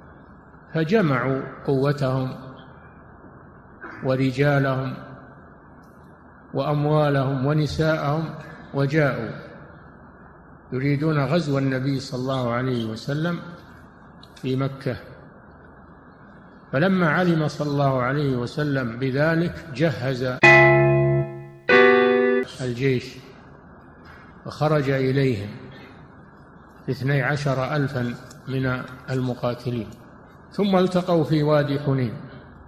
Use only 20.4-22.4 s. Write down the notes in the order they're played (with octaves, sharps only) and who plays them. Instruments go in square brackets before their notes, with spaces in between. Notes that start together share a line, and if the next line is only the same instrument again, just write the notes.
[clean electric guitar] C#2 F4 E5 G#5
B3 F#4 G4 B4